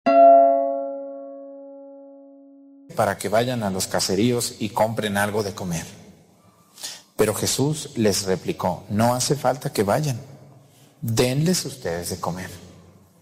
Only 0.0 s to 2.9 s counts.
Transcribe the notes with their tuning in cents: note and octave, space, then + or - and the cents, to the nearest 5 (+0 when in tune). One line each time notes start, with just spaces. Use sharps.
C#4 +0 F5 -45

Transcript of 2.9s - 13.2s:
para que vayan a los caseríos y compren algo de comer. Pero Jesús les replicó, no hace falta que vayan, denles ustedes de comer.